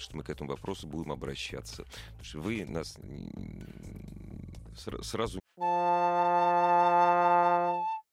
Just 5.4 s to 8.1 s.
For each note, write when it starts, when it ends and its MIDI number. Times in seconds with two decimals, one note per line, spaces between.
5.60 7.78 53
5.60 7.95 81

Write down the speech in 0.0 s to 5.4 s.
что мы к этому вопросу будем обращаться. Потому что вы нас сразу